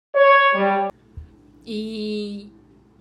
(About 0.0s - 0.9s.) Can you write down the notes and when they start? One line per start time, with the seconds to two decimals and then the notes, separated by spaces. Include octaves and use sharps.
0.15 C#5
0.55 G3